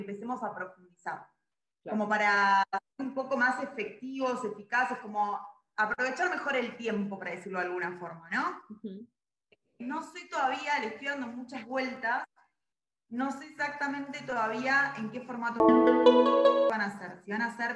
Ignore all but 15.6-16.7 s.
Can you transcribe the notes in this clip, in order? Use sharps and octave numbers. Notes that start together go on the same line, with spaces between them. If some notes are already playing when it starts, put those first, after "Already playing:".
Already playing: E4 A4 E5 A5 C#6
B3
B3
B4
C#5
C#5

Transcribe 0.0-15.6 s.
empecemos a profundizar. Como para ser un poco más efectivos, eficaces, como aprovechar mejor el tiempo, para decirlo de alguna forma, ¿no? No sé todavía, le estoy dando muchas vueltas, no sé exactamente todavía en qué formato